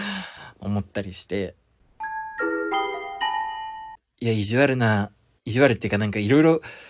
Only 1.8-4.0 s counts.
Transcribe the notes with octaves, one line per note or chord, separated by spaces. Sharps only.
A5 G#6
E4 G#4 B4 F6 A#6
G4 G5 B5 D#6 C7 G7
F5
G#5 A5 B5 A#6 F#7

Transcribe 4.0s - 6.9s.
いや、意地悪な、意地悪っていうかなんかいろいろ、